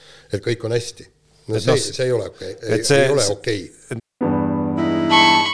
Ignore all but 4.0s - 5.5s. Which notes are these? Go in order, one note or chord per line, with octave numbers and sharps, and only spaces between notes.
E2 G2 B3
G#3 D#4 E4
A5 B5 C#6